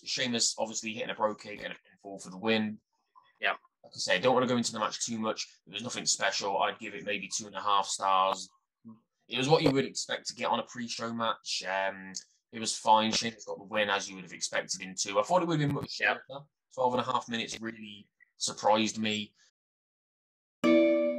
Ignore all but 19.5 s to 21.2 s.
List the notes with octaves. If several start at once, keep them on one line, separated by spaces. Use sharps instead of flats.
B3 E4 D5 C#7